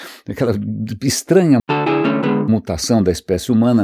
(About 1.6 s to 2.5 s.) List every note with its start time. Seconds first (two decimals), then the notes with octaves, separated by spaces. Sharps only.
1.69 D3 F#4 A4
1.86 D3 E4 G#4
2.04 D3 A3 C#4
2.23 D3 G#3 B3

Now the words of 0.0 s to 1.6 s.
aquela estranha